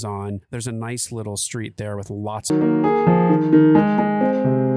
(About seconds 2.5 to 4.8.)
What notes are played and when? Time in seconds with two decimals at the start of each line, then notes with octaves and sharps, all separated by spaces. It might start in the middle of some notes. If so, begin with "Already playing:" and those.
Already playing: D#3 F#3
2.61 A#3
2.84 G#4
3.07 F3
3.29 D#3
3.53 D#3
3.75 G#3
3.98 G#3
4.21 C4
4.44 C3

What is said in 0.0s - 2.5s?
on, there's a nice little street there with lots